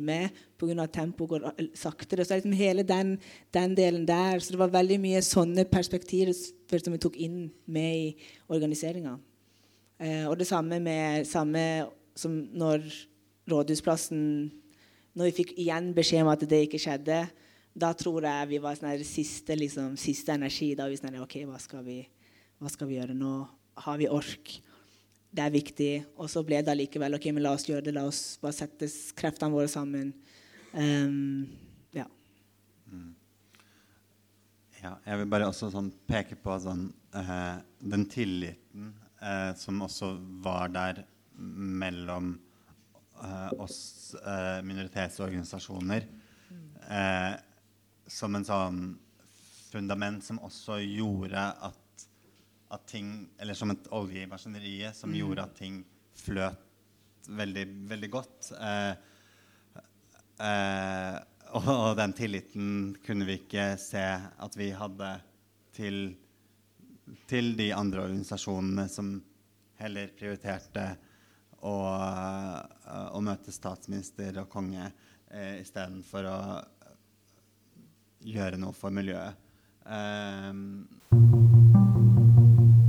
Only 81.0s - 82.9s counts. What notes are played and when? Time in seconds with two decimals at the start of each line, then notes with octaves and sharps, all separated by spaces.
81.12 A#2
81.33 A#2
81.54 A#2
81.74 G3
81.95 A#2
82.17 A#2
82.37 A#2
82.58 A#2